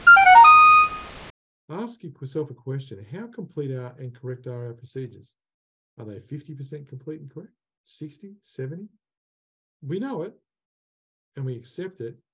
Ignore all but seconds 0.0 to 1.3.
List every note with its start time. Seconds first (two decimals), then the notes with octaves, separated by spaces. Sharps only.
0.07 F6
0.16 G5
0.26 F#5
0.35 A#5
0.44 D#6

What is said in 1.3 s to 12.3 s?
Ask yourself a question: How complete are and correct are our procedures? Are they 50% complete and correct? 60, 70? We know it, and we accept it,